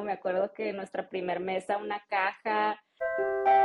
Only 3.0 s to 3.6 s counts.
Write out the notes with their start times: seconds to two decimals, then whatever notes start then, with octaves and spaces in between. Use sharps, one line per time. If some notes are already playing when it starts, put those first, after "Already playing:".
Already playing: C5 E5
3.18 G4
3.46 G4 E5 G5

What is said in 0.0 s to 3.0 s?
Me acuerdo que nuestra primer mesa, una caja,